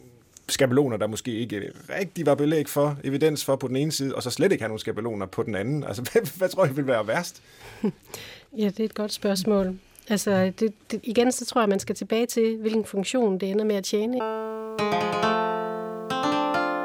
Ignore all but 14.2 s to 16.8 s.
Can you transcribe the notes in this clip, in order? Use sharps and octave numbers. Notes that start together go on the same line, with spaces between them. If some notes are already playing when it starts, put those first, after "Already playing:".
Already playing: A3
G#3
F3
G#3
G#3
A3
C4
D4
C4
F4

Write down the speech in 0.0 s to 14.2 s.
skabeloner, der måske ikke rigtig var belæg for, evidens for på den ene side, og så slet ikke have nogle skabeloner på den anden? Altså, hvad, hvad tror I vil være værst? Ja, det er et godt spørgsmål. Altså, det, det, igen, så tror jeg, man skal tilbage til, hvilken funktion det ender med at tjene.